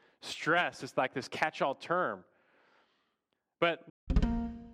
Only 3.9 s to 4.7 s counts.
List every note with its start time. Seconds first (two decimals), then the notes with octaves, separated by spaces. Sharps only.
4.10 C4
4.16 G#3
4.22 A#3